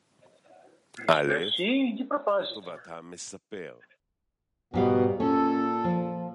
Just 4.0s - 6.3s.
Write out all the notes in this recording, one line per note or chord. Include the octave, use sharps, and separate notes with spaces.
G#2 B2 G3 B3 F5
A#2 C#4 A4
F3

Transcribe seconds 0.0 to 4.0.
א', לטובת המספר.